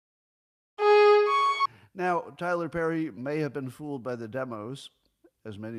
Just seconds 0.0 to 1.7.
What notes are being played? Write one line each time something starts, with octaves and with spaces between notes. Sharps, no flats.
G#4
C#6